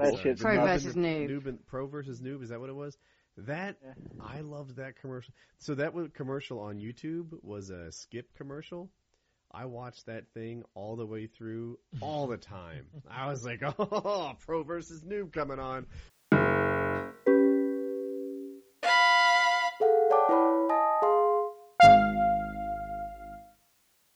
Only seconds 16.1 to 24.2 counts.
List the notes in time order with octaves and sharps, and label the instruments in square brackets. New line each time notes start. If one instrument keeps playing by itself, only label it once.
[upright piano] F#1
[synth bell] C#4 G4 B4
[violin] F5 B5
[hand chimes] G#4 A4 F5 F#5
C#5 D5 F#5 G5 A5 D6
E4 B4 C#5 B5
D#5 G#5 A5 D#6 A#6
G#4 F5 C6
[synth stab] G#1 F5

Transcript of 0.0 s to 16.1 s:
that shit's Pro nuts. versus noob. Noob and, pro versus noob. Is that what it was? That I loved that commercial. So that was commercial on YouTube was a skip commercial. I watched that thing all the way through, all the time. I was like, oh, pro versus noob coming on.